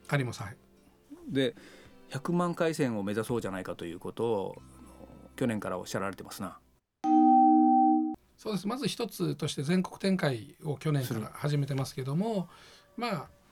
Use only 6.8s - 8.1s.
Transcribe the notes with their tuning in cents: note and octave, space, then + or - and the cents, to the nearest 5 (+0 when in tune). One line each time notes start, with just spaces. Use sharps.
B3 +0 D#4 +0 G5 -20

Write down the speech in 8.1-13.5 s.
そうです。まず一つとして全国展開を去年から始めてますけどもまあ